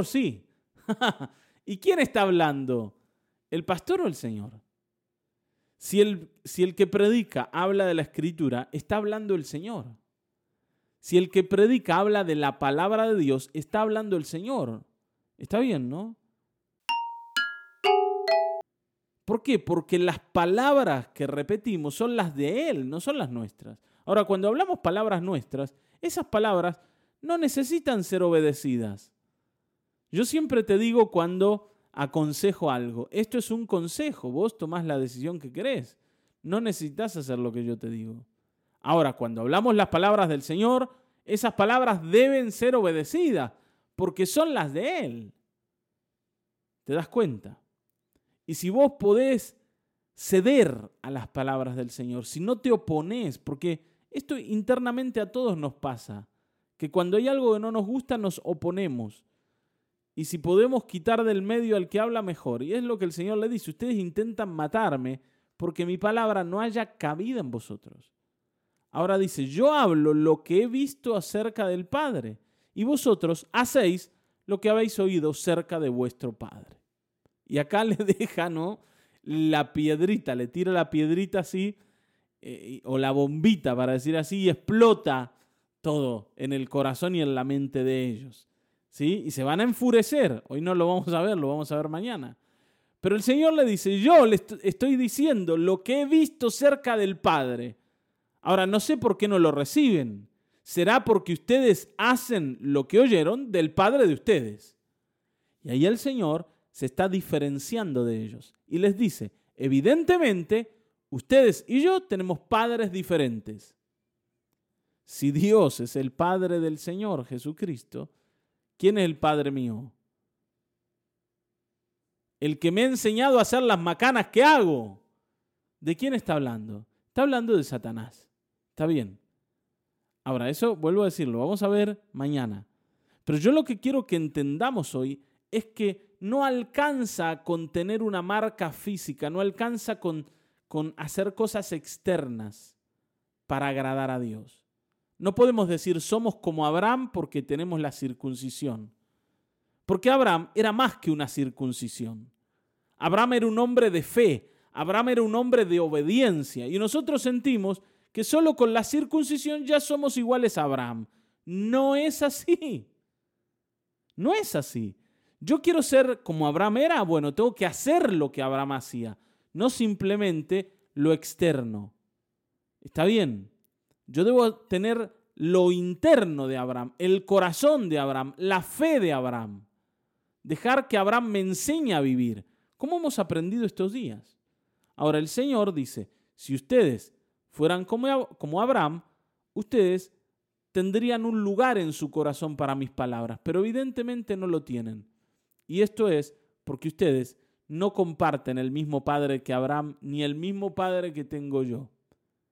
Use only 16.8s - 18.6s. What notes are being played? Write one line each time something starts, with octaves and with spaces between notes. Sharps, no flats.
A#5
F6 G#6 F#7
G4 G#4 F#5 G#5
E5 G#5